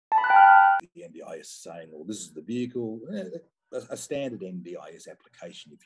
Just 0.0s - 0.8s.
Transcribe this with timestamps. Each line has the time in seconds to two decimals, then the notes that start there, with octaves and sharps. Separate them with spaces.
0.12 A5
0.18 B5
0.24 F#6
0.30 G5
0.36 F6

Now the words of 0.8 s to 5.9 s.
the NDIS saying, well, this is the vehicle, eh, a standard NDIS application, if